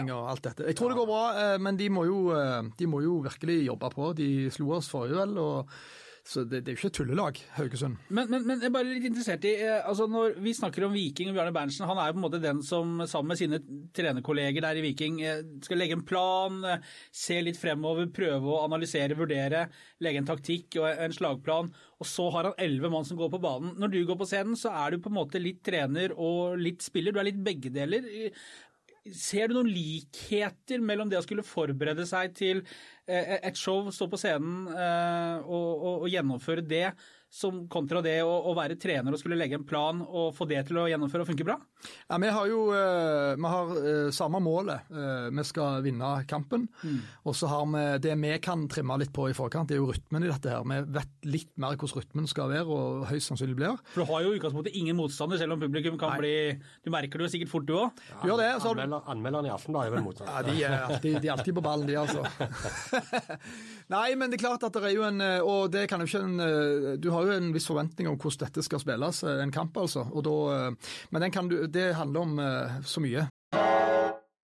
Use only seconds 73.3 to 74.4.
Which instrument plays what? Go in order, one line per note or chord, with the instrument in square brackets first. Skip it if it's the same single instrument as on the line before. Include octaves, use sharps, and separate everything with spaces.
[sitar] F#2 A2 G#3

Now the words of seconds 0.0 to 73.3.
formodning og alt dette. Jeg tror det går bra, eh, men de må jo, eh, de må jo virkelig jobbe på. De slo oss forrige vel, og, så det, det er jo ikke tullelag, Haugesund. Men, men, men jeg er bare litt interessert i eh, altså Når vi snakker om Viking og Bjarne Berntsen, han er jo på en måte den som sammen med sine trenerkolleger der i Viking eh, skal legge en plan, eh, se litt fremover, prøve å analysere, vurdere, legge en taktikk og en slagplan. Og så har han elleve mann som går på banen. Når du går på scenen, så er du på en måte litt trener og litt spiller. Du er litt begge deler. Ser du noen likheter mellom det å skulle forberede seg til eh, et show, stå på scenen eh, og, og, og gjennomføre det, som kontra det å, å være trener og skulle legge en plan og få det til å gjennomføre og funke bra? Ja, Vi har jo eh, vi har eh, samme målet. Eh, Vi skal vinne kampen. Og så har vi det vi kan trimme litt på i forkant, det er jo rytmen i dette her. Vi vet litt mer hvordan rytmen skal være, og høyst sannsynlig blir. For du har jo i utgangspunktet ingen motstander, selv om publikum kan Nei. bli Du merker det jo sikkert fort, du òg. Ja, gjør det, så har du Anmelder, anmelderne i Aftenbladet er vel motstander. Ja, de er alltid, de er alltid på ballen, de, altså. Nei, men det er klart at det er jo en Og det kan jo ikke en Du har jo en viss forventning om hvordan dette skal spilles, eh, en kamp, altså. Da, eh, men du, det handler om eh, så mye.